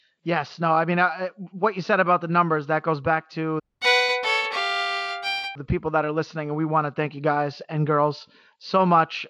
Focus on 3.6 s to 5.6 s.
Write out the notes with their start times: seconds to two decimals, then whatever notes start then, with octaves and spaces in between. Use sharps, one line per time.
3.81 B4 F#5
4.23 A4 C#5
4.52 G4 F5
5.23 G5